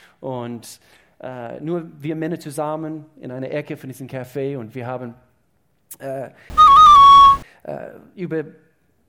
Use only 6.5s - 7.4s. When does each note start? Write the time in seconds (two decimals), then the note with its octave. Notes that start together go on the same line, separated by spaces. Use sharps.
6.58 D#6
6.68 C#6
6.77 D#6
6.86 D6
6.95 C#6